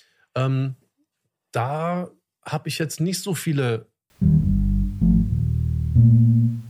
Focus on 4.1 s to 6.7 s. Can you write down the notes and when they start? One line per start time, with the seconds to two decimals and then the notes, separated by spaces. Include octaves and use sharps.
4.22 D#1 D#2 A#2 G3
4.42 G1 G2
5.01 G#1 F3 A3
5.30 D#1
5.95 A#2 A3